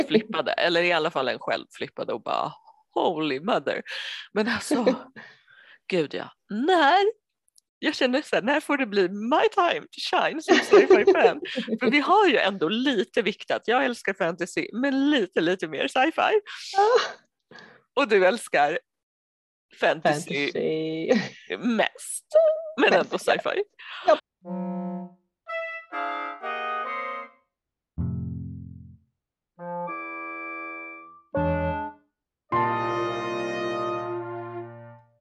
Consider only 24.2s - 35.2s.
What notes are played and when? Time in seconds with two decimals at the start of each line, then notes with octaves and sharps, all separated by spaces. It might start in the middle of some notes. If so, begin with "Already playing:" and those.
24.44 F3 F#3
25.49 E5
25.93 D4 E4 G#4 C5 F5
26.42 A#3 G4 G#4 D#5 F#5
26.84 A#3 C4 C5 C#5 D#5 C6
27.98 F2 A2 C3
29.59 F3
29.88 E2 E4 D6
31.35 E2 G#3 D4 C#5
32.52 C2 A#2 F4 D#5 A5 C6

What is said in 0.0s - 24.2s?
flippade, eller i alla fall en själv flippade och bara holy mother. Men alltså, gud ja, när jag känner så här, när får det bli my time to shine som sci-fi fan? För vi har ju ändå lite viktat, jag älskar fantasy men lite lite mer sci-fi. Och du älskar fantasy, Fantasy. mest, men ändå sci-fi. Ja